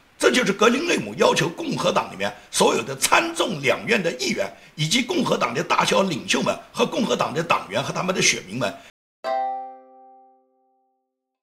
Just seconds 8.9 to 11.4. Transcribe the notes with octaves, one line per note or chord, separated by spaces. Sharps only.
C4 G4 E5